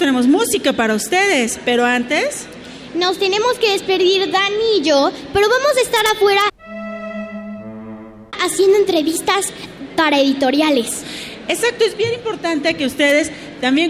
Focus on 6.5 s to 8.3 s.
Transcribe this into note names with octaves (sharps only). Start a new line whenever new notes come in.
G#3 E5
A2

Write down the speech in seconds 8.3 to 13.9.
haciendo entrevistas para editoriales. Exacto, es bien importante que ustedes también